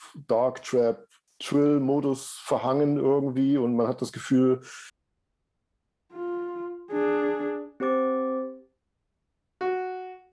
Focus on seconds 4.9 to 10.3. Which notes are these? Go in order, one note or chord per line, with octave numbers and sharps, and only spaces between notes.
F4
D4 G#4
C4 G4 C5 D6 A6
F#4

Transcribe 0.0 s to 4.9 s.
Dark Trap, Trill-Modus verhangen irgendwie und man hat das Gefühl,